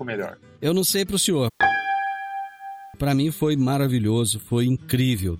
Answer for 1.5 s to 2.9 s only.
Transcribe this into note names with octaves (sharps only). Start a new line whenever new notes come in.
G5 G#6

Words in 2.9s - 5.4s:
para mim foi maravilhoso, foi incrível